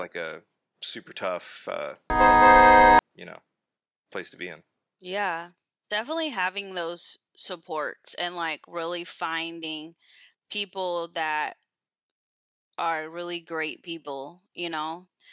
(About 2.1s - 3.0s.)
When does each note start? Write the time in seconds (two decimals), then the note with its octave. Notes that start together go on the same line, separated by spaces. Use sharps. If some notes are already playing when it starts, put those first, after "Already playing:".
Already playing: B3 D#4 G#4
2.20 C5
2.42 C5